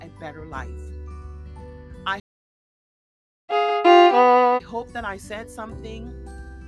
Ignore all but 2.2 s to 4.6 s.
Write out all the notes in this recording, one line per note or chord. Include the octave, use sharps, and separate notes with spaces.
G#4 F5
F4 G4
B3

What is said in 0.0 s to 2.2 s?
a better life. I